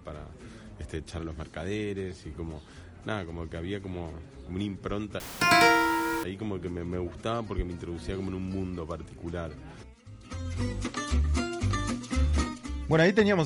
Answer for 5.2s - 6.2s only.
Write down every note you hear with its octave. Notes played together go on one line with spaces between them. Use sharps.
F4
E4
A#4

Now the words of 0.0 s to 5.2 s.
para este, echar los mercaderes y como nada, como que había como una impronta